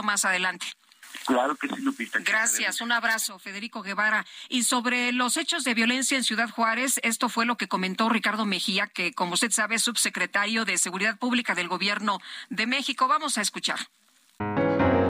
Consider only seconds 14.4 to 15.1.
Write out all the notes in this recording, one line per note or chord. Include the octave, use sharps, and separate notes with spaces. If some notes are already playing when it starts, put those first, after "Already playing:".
Already playing: G#2
E3 C#4
F#2 C4
A#3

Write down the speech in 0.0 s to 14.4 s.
más adelante. Claro que sí, Lupita. Gracias, un abrazo, Federico Guevara. Y sobre los hechos de violencia en Ciudad Juárez, esto fue lo que comentó Ricardo Mejía, que como usted sabe es subsecretario de Seguridad Pública del Gobierno de México. Vamos a escuchar.